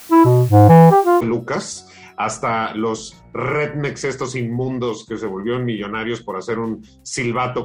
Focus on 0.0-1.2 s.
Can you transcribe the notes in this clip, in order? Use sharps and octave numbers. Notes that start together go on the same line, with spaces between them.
E4
B2
G#2
E3
G4
F4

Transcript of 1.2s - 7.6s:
Lucas hasta los rednecks estos inmundos que se volvieron millonarios por hacer un silbato